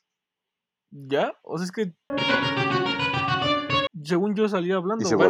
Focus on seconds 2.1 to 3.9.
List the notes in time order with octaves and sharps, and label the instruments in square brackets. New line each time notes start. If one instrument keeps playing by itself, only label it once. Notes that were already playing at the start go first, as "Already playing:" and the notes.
Already playing: [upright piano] C#4 D4
[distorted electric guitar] A#4
[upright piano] C#4 [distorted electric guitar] B4
[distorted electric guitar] A#4
G4
F#4
A#4
B4
G4
F#4
[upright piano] D4 [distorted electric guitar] D5
[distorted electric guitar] C#5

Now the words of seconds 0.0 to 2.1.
ya, o sea, es que